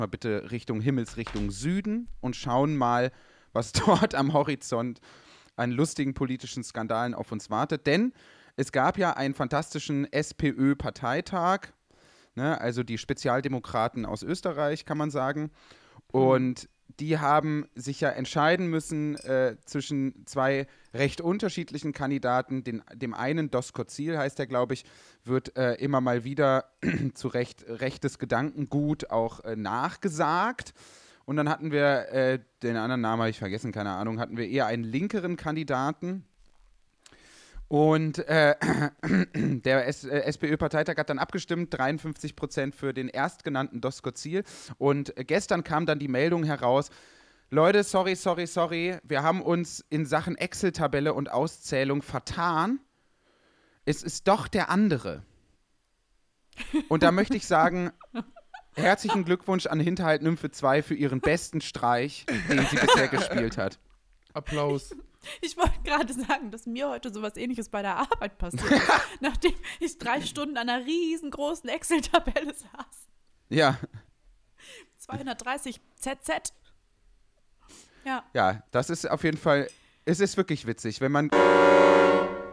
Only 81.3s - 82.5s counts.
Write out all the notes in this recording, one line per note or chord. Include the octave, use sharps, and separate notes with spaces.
G2 F#3 C#4 A#4 D5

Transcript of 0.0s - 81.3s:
mal bitte Richtung Himmelsrichtung Süden und schauen mal, was dort am Horizont an lustigen politischen Skandalen auf uns wartet. Denn es gab ja einen fantastischen SPÖ-Parteitag, ne, also die Spezialdemokraten aus Österreich, kann man sagen. Und die haben sich ja entscheiden müssen äh, zwischen zwei recht unterschiedlichen Kandidaten. Den, dem einen, Doskozil heißt er, glaube ich, wird äh, immer mal wieder zu recht, rechtes Gedankengut auch äh, nachgesagt. Und dann hatten wir, äh, den anderen Namen habe ich vergessen, keine Ahnung, hatten wir eher einen linkeren Kandidaten. Und äh, der S äh, SPÖ-Parteitag hat dann abgestimmt, 53 Prozent für den erstgenannten Doskozil. Und gestern kam dann die Meldung heraus, Leute, sorry, sorry, sorry, wir haben uns in Sachen Excel-Tabelle und Auszählung vertan. Es ist doch der andere. Und da möchte ich sagen, herzlichen Glückwunsch an Hinterhalt Nymphe 2 für ihren besten Streich, den sie bisher gespielt hat. Applaus. ich wollte gerade sagen, dass mir heute sowas ähnliches bei der Arbeit passiert ist, nachdem ich drei Stunden an einer riesengroßen Excel-Tabelle saß. Ja, 230 ZZ. Ja, Ja, das ist auf jeden Fall, es ist wirklich witzig. Wenn man